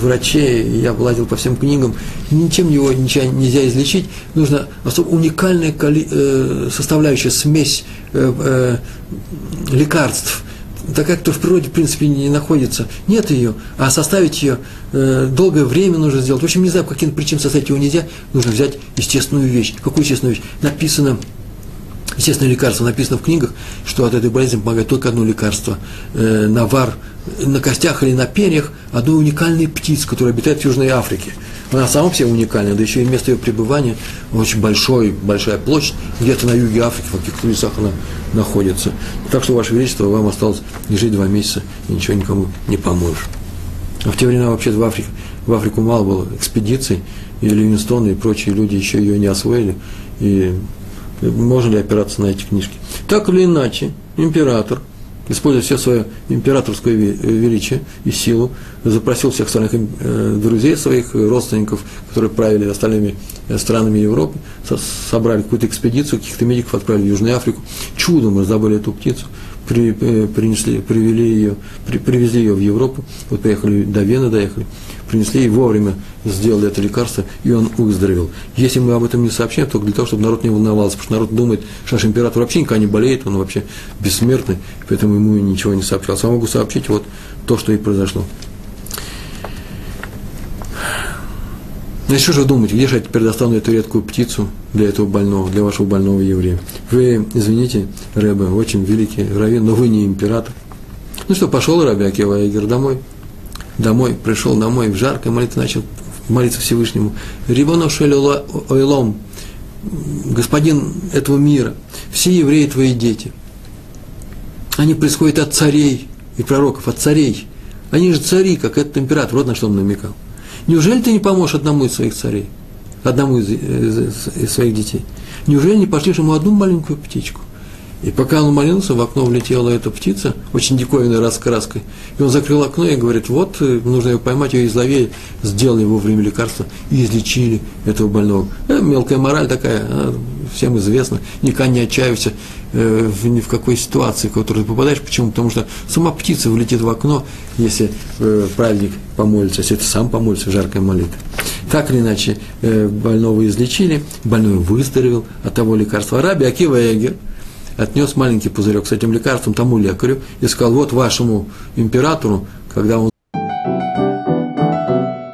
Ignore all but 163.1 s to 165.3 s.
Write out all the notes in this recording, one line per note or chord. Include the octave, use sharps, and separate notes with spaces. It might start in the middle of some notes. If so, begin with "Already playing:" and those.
G2 E3 A3 G5
F#5
C3 F#3 B3 E4 E5
F#5
C3 G3 D4 G4 F#5
E3 B3 D4 F#4
E3 A3 D4 F#5
E5
C3 F#3 B3 F#4 E5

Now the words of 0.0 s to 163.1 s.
врачей, я владел по всем книгам, ничем его ничего нельзя излечить, нужно особо уникальная э, составляющая, смесь э, э, лекарств, такая, кто в природе, в принципе, не находится, нет ее, а составить ее долгое время нужно сделать. В общем, не знаю, по каким причинам составить его нельзя, нужно взять естественную вещь. Какую естественную вещь? Написано Естественно, лекарство написано в книгах, что от этой болезни помогает только одно лекарство. Э, навар на костях или на перьях одной уникальной птицы, которая обитает в Южной Африке. Она сама все уникальная, да еще и место ее пребывания очень большой, большая площадь, где-то на юге Африки, в каких-то лесах она находится. Так что, Ваше Величество, вам осталось не жить два месяца, и ничего никому не поможешь. А в те времена вообще в, Африке, в Африку мало было экспедиций, и Ливингстон и прочие люди еще ее не освоили, и можно ли опираться на эти книжки. Так или иначе, император, используя все свое императорское величие и силу, запросил всех остальных э, друзей своих, родственников, которые правили остальными э, странами Европы, собрали какую-то экспедицию, каких-то медиков отправили в Южную Африку. Чудом раздобыли эту птицу, при, э, принесли, привели ее, при, привезли ее в Европу, вот приехали до Вены, доехали, принесли и вовремя сделали это лекарство, и он выздоровел. Если мы об этом не сообщаем, только для того, чтобы народ не волновался, потому что народ думает, что наш император вообще никогда не болеет, он вообще бессмертный, поэтому ему ничего не сообщал. Я могу сообщить вот то, что и произошло. Ну, что же вы думаете, где же я теперь достану эту редкую птицу для этого больного, для вашего больного еврея? Вы, извините, Рэбе, очень великий раввин, но вы не император. Ну что, пошел Раби Акива Эгер домой. Домой, пришел домой, в жаркой молитве начал молиться Всевышнему. Рибоно Ойлом, господин этого мира, все евреи твои дети. Они происходят от царей и пророков, от царей. Они же цари, как этот император, вот на что он намекал. Неужели ты не поможешь одному из своих царей, одному из, из, из своих детей? Неужели не пошлешь ему одну маленькую птичку? И пока он молился, в окно влетела эта птица, очень диковинной раскраской. И он закрыл окно и говорит, вот, э, нужно ее поймать, ее изловили, сделали вовремя лекарства и излечили этого больного. Это мелкая мораль такая, всем известна. Никогда не отчаивайся э, ни в какой ситуации, в которую ты попадаешь. Почему? Потому что сама птица влетит в окно, если э, праведник помолится, если ты сам помолится в жаркой молитве. Так или иначе, э, больного излечили, больной выздоровел от того лекарства. Раби Акива Эгер– отнес маленький пузырек с этим лекарством тому лекарю и сказал, вот вашему императору, когда он